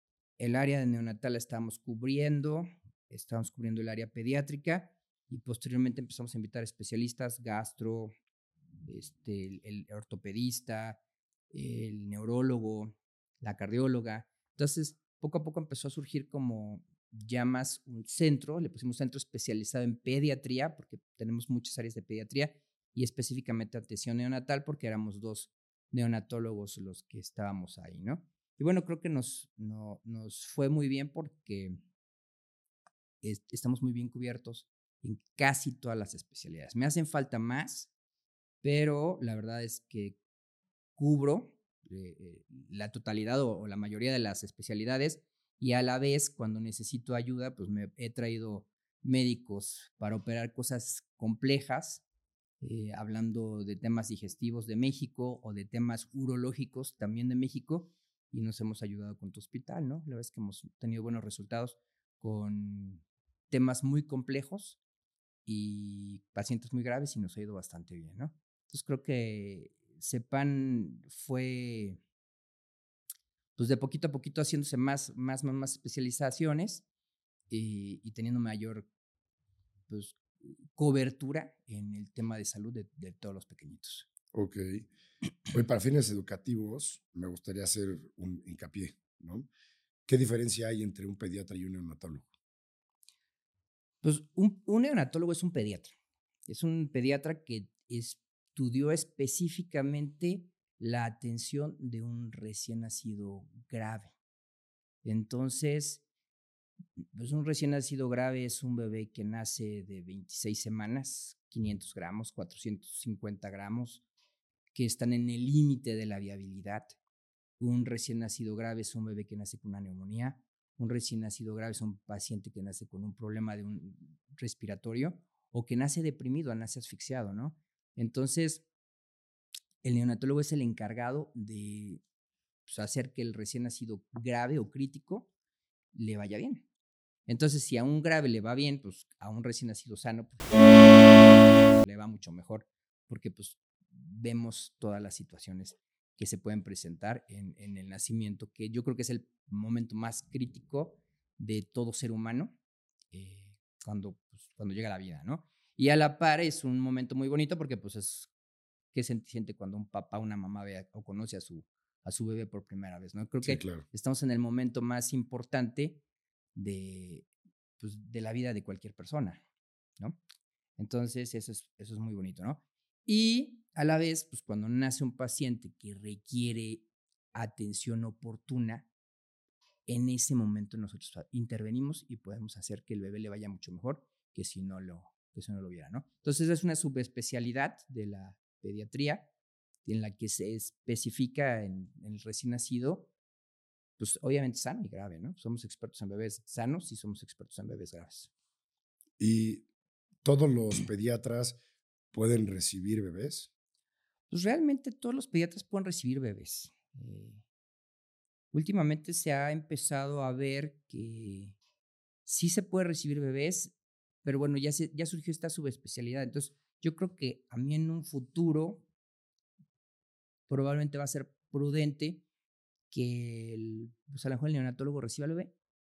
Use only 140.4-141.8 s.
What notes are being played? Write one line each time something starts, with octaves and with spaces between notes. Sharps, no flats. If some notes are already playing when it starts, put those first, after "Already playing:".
A2 A3 C#4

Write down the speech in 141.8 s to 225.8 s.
le va mucho mejor, porque pues vemos todas las situaciones que se pueden presentar en, el nacimiento, que yo creo que es el momento más crítico de todo ser humano eh, cuando, pues, cuando llega la vida, ¿no? Y a la par es un momento muy bonito porque pues es qué se siente cuando un papá o una mamá ve o conoce a su, a su bebé por primera vez, ¿no? Creo que estamos en el momento más importante de, pues, de la vida de cualquier persona, ¿no? Entonces, eso es, eso es muy bonito, ¿no? Y a la vez, pues cuando nace un paciente que requiere atención oportuna, en ese momento nosotros intervenimos y podemos hacer que el bebé le vaya mucho mejor que si no lo, que si no lo viera, ¿no? Entonces es una subespecialidad de la, pediatría, en la que se especifica en, el recién nacido, pues obviamente sano y grave, ¿no? Somos expertos en bebés sanos y somos expertos en bebés graves. ¿Y todos los pediatras pueden recibir bebés? Pues realmente todos los pediatras pueden recibir bebés. Eh, últimamente se ha empezado a ver que sí se puede recibir bebés, pero bueno, ya, ya surgió esta subespecialidad. Entonces, yo creo que a mí en un futuro probablemente va a ser prudente que el, pues a lo mejor el neonatólogo reciba al bebé